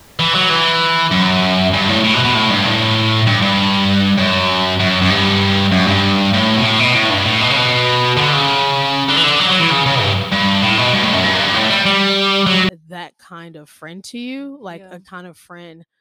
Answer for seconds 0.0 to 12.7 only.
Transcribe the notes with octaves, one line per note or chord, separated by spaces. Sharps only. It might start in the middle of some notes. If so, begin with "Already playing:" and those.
E3
F#3
E3
F#2
G2
A2
A2
B2
B2
A2
G2
A2
G2
G2
F#2
F#2
F#2
G2
F#2
G2
A2
B2
A2
B2
A2
G2
A2
B2
C#3
B2
D3
C#3
D3
E3
D3
F#3
F#3
E3
C#3
C#3
G2
G2
A2
B2
G2
A2
F#2
G2
F#2
G2
A2
A3
G3
G3
F#3